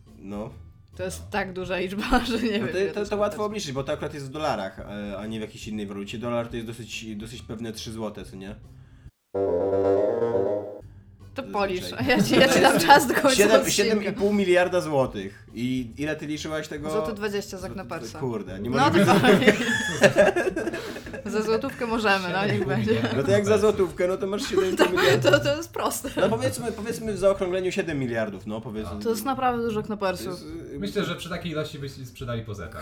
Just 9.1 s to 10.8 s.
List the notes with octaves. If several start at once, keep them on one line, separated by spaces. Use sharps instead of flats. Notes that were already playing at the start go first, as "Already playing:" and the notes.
G2
F2
G2
G2
G2
G#2
A#2
A#2
G2
G#2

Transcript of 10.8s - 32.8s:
To Zazwyczaj. policz. Ja ci, ja ci dam czas do końca Siedem- odcinka. 7,5 miliarda złotych. I ile ty liczyłaś tego? Złoty 20 za knopersa. Kurde, nie No może być... to fajnie. Za złotówkę możemy, no niech będzie. No to jak za złotówkę, no to masz 7,5 miliardów. To, to jest proste. No powiedzmy, powiedzmy w zaokrągleniu 7 miliardów, no powiedzmy. To jest naprawdę dużo To knopersów. jest, y, Myślę, że przy takiej ilości byście sprzedali po zetach.